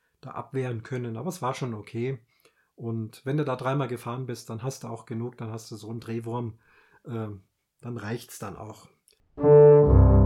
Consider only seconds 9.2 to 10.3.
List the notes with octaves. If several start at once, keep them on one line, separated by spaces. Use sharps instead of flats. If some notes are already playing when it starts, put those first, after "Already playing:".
D3
C2 G2